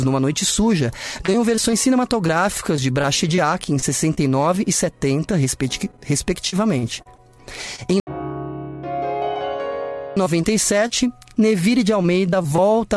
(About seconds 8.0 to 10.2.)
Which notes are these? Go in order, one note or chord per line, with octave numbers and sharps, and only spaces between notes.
C#2 C#3 F3 D#4 F#4
C#4 F4
G#4 C5
D#5 F#5
F#5
C#5 F5
D#5
A#4 C#5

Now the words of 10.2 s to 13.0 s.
97, Nevire de Almeida volta